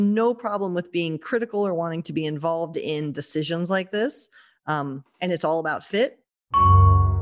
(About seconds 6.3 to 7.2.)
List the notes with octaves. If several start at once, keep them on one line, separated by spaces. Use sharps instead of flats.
C#2 F#2 C#6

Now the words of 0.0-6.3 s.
no problem with being critical or wanting to be involved in decisions like this. Um, and it's all about fit,